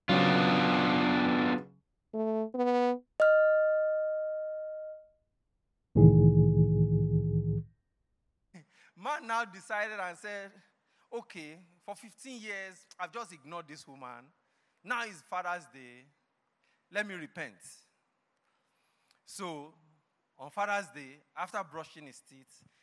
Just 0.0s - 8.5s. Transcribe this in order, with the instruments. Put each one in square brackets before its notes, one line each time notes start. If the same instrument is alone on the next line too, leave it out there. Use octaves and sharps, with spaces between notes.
[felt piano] C#3 F#3 [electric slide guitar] B3 D4 F4
[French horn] A3
B3
[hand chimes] D#5 F6
[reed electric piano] C2 A2 D#3 E3 G#4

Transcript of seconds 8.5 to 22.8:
man now decided and said, okay, for 15 years, I've just ignored this woman. Now is Father's Day. Let me repent. So, on Father's Day, after brushing his teeth,